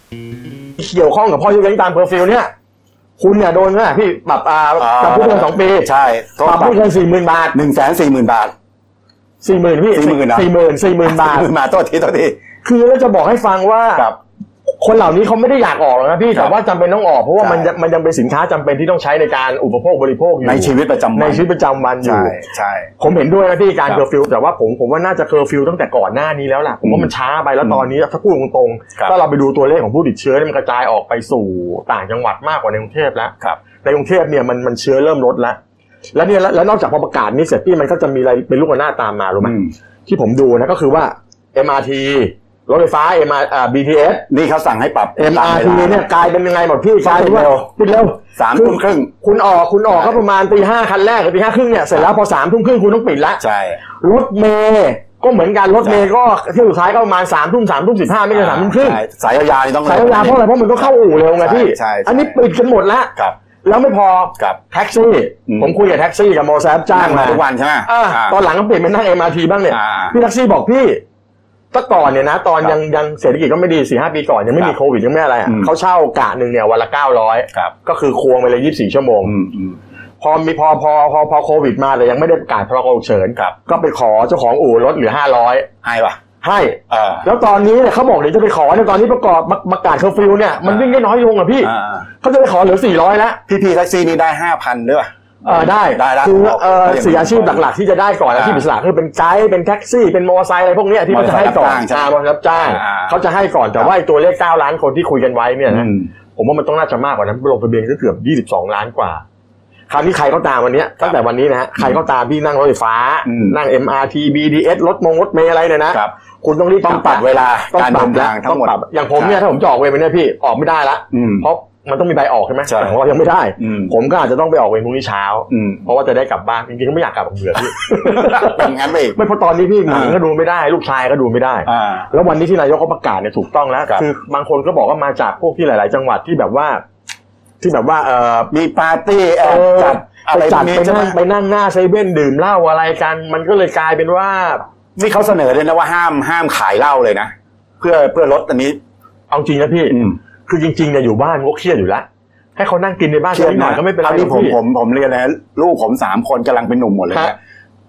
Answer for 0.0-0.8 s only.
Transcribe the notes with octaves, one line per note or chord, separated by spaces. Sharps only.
A#2
B2
D#3
C#3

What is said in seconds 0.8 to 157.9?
เกี่ยวข้องกับข้อยกเว้นตามเคอร์ฟิวเนี่ยคุณเนี่ยโดนนะพี่ปรับอ่าจำคุกเกินสองปีใช่โทษปรับปรับ ไม่เกินสี่หมื่นบาทหนึ่งแสนสี่หมื่นบาท สี่หมื่นพี่40,000นะ สี่หมื่นสี่หมื่นบาทหมื่นบาทโทษทีโทษที คือแล้วจะบอกให้ฟังว่า ครับคนเหล่านี้เขาไม่ได้อยากออกหรอกนะพี่ครับแต่ว่าจำเป็นต้องออกเพราะว่ามันใช่ยังมันยังเป็นสินค้าจำเป็นที่ต้องใช้ในการอุปโภคบริโภคอยู่ในชีวิตประจำวันในชีวิตประจำวันอยู่ใช่ใช่ผมเห็นด้วยนะพี่การครับเคอร์ฟิวแต่ว่าผมผมว่าน่าจะเคอร์ฟิวตั้งแต่ก่อนหน้านี้แล้วล่ะผมว่ามันช้าไปแล้วอืมตอนนี้ถ้าพูดตรงครับ ๆถ้าเราไปดูตัวเลขของผู้ติดเชื้อเนี่ยมันกระจายออกไปสู่ต่างจังหวัดมากกว่าในกรุงเทพแล้ว ครับ ในกรุงเทพเนี่ยมันมันเชื้อเริ่มลดแล้วแล้วเนี่ยแล้วแล้วนอกจากพอประกาศนี้เสร็จพี่มันก็จะมีอะไรเป็นลูกระนาดตามมารู้ไหมอืมที่ผมดูนะก็คือว่า MRT รถไฟฟ้า MR อ่า BTS นี่เขาสั่งให้ปรับ ตาม MRT วลาเนี่ยกลายเป็นยังไงหมดพี่กลายเป็นว่าเร็วปิดเร็ว สามทุ่มครึ่งคุณออกคุณออกก็ประมาณตีห้าคันแรกหรือตีห้าครึ่งเนี่ยเสร็จแล้วพอสามทุ่มครึ่งคุณต้องปิดละใช่รถเมย์ก็เหมือนกันรถเมย์ก็เที่ยวสุดท้ายก็ประมาณสามทุ่มสามทุ่มสิบห้าไม่เกินสามทุ่มครึ่งใช่สายยาวๆนี่ต้องสายยาวๆเพราะอะไรเพราะมันก็เข้าอู่เร็วไงพี่ใช่ใช่อันนี้ปิดกันหมดแล้วครับแล้วไม่พอครับแท็กซี่ อืมผมคุยกับแท็กซี่กับโมแซฟจ้างนั่งมามาทุกวันใช่ไหมอ่าอ่าตอนหลังก็เปลี่ยนเป็นนั่ง MRT บ้างเนี่ยอ่าพี่แท็กซี่บอกพี่ แต่ก่อนเนี่ยนะ ตอนครับยังยังเศรษฐกิจก็ไม่ดีสี่ห้าปีก่อนยังไม่มีครับโควิดยังไม่อะไรอะอืมเขาเช่ากะหนึ่งเนี่ยวันละเก้าร้อยครับก็คือควงไปเลยยี่สิบสี่ชั่วโมงอืมอืมพอมีพอพอพอพอโควิดมาแต่ยังไม่ได้ประกาศพรกฉุกเฉินครับก็ไปขอเจ้าของอู่ลดเหลือห้าร้อยให้ปะให้อ่าแล้วตอนนี้เนี่ยเขาบอกเดี๋ยวจะไปขอเนี่ยตอนนี้ประกอบประกาศเคอร์ฟิวเนี่ยมันวิ่งได้น้อยลงอะพี่อ่า เขาจะไปขอเหลือ400แล้วพี่พี่แท็กซี่นี่ได้ห้าพันด้วยป่ะ เออได้ได้ได้คือเออเอาอย่างนี้สี่อาชีพหลักๆที่จะได้ก่อนอาชีพอิสระคือเป็นไกด์เป็นแท็กซี่เป็นมอเตอร์ไซค์อะไรพวกเนี้ยที่เขาจะให้ก่อนมอเตอร์ไซค์รับจ้างใช่ไหมอ่ามอเตอร์ไซค์รับจ้างอ่าเขาจะให้ก่อนแต่ว่าไอ้ตัวเลข9ล้านคนที่คุยกันไว้เนี่ยนะอืม ผมว่ามันต้องน่าจะมากกว่านั้นลงทะเบียนก็เกือบ 22 ล้านกว่า คราวนี้ใครก็ตามวันเนี้ยตั้งแต่วันนี้นะฮะใครก็ตามที่นั่งรถไฟฟ้า อืมนั่ง MRT BTS รถมงรถเมล์อะไรเนี่ยนะครับ คุณต้องรีบต้องปรับเวลาต้องการปรัเดิบนทางทั้งหมดต้องปรับอย่างผมเนี่ยถ้าผมจะออกเวรไปเนี่ยพี่ออกไม่ได้ละอืมเพราะมันต้องมีใบออกใช่ไหมใช่แต่ของเรายังไม่ได้อืมผมก็อาจจะต้องไปออกเวรพรุ่งนี้เช้าอืมเพราะว่าจะได้กลับบ้านจริงๆก็ไม่อยากกลับผมเบื่อพี่เป็นงั้นไปอีกไม่เพราะตอนนี้พี่หนังอ่าก็ดูไม่ได้ ลูกชายก็ดูไม่ได้อ่าแล้ววันนี้ที่นายกเขาประกาศเนี่ยถูกต้องแล้วครับคือบางคนก็บอกว่ามาจากพวกที่หลาย ๆ จังหวัดที่แบบว่าที่แบบว่าเออมีปาร์ตี้แอเอบอจัดอะไรไปจัดพวกนี้ไปใช่ไหมนั่งไปนั่งหน้าเซเว่นดื่มเหล้าอะไรกัน มันก็เลยกลายเป็นว่านี่เขาเสนอเลยนะว่าห้ามห้ามขายเหล้าเลยนะเพื่อเพื่อลดอันนี้เอาจริงนะพี่อืมคือจริงๆเนี่ยอยู่บ้านก็เครียดอยู่แล้วให้เขานั่งกินในบ้านเครียดนิดหน่อยก็ไม่เป็นไรตอนนี้ผมพี่ผมผมเรียนนะลูกผมสามคนกำลังเป็นหนุ่มหมดเลยฮะนะ